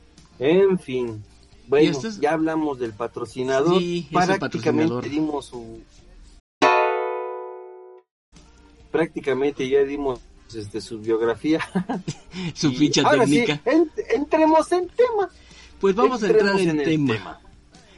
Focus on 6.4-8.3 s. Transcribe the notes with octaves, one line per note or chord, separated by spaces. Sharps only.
F#4 A4 B4 D#5 F5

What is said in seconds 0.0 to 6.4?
en fin. Bueno, ya hablamos del patrocinador. Sí, prácticamente dimos su,